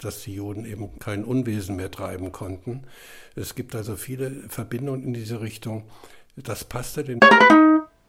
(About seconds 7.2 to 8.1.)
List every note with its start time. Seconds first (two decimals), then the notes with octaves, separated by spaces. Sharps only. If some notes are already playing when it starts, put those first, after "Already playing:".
7.22 C#5
7.31 A#4
7.40 B4
7.50 D#4